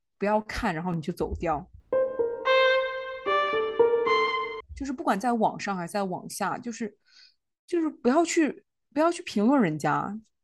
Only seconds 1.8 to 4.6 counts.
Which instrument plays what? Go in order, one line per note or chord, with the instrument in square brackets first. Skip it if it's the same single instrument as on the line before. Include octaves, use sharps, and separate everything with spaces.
[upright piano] C5
A#4
[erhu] C5
[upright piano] G4 [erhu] D5
[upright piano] A4
A#4
[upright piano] A4 [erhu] C6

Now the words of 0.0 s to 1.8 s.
不要看，然后你就走掉。